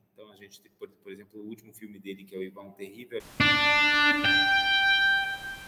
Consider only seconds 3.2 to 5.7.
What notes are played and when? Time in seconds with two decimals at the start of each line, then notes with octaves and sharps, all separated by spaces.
3.41 D4
4.25 G5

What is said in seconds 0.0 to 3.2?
Então, a gente, por, por exemplo, o último filme dele, que é o Ivan Terrível,